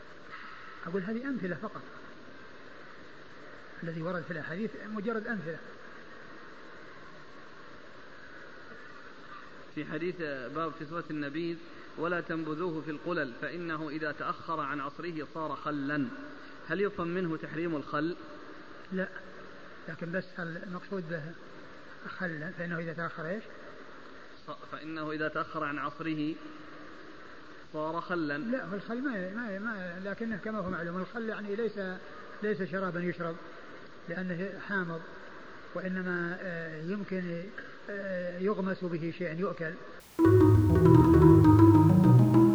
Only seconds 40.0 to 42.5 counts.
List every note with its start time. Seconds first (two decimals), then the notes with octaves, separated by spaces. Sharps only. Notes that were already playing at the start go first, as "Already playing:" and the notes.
40.19 E4
40.25 G#2 F#4
40.40 G#2 D#4
40.55 E2
40.70 E3
40.75 F#4
40.85 B2 E4
40.95 D#4
41.00 E2 E4
41.14 D#3 F#4
41.22 E4
41.30 G#2
41.44 G#2 D#4
41.59 G#2 E4
41.74 D#3 D#4
41.89 F#3
42.04 B2 D#4
42.19 G#3
42.34 G#3 E4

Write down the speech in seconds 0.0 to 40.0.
أقول هذه أمثلة فقط. الذي ورد في الأحاديث مجرد أمثلة. في حديث باب كسوة النبيذ ولا تنبذوه في القلل فإنه إذا تأخر عن عصره صار خلا. هل يفهم منه تحريم الخل؟ لا. لكن بس المقصود به خلا فإنه إذا تأخر إيش؟ فإنه إذا تأخر عن عصره صار خلا. لا هو الخل ما, ما, ما لكنه كما هو معلوم الخل يعني ليس ليس شرابا يشرب لأنه حامض وإنما آه، يمكن آه، يغمس به شيء يؤكل.